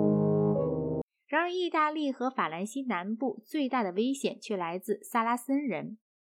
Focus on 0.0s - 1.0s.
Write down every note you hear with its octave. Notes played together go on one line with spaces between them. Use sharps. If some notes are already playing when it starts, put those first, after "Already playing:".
Already playing: G#2 D#3 G#3
E2 C3 D#3 B4 C#5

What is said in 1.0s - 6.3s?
然而，意大利和法兰西南部最大的危险却来自萨拉森人。